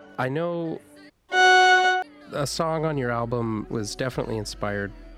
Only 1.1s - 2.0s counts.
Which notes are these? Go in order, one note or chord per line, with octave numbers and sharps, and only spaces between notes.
F#4 F#5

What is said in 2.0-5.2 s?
a song on your album was definitely inspired